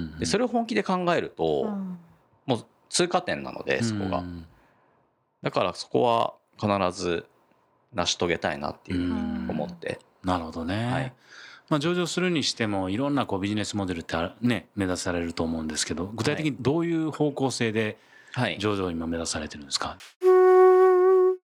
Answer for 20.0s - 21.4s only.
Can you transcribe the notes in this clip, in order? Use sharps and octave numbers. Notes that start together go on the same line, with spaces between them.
F#4